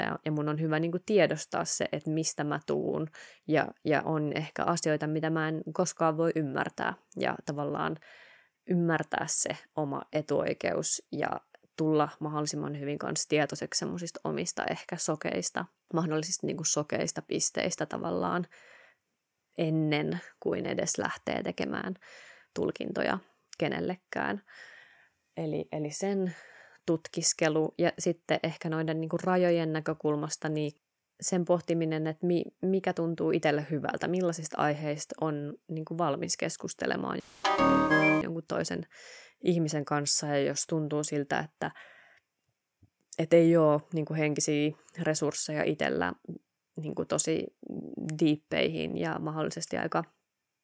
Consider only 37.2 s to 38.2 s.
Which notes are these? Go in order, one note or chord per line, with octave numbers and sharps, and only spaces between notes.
F#3 G3 D#4 G4
D#1 D#4 C#5 D#6
D#3 G3 C6 G#6
D7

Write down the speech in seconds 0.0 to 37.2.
Ja, ja mun on hyvä niin kuin tiedostaa se, että mistä mä tuun. Ja, ja on ehkä asioita, mitä mä en koskaan voi ymmärtää. Ja tavallaan ymmärtää se oma etuoikeus ja tulla mahdollisimman hyvin kanssa tietoiseksi semmoisista omista ehkä sokeista, mahdollisista niin kuin sokeista pisteistä tavallaan ennen kuin edes lähtee tekemään tulkintoja kenellekään. Eli, eli sen tutkiskelu ja sitten ehkä noiden niin kuin rajojen näkökulmasta niin sen pohtiminen, että mi, mikä tuntuu itselle hyvältä, millaisista aiheista on niin kuin valmis keskustelemaan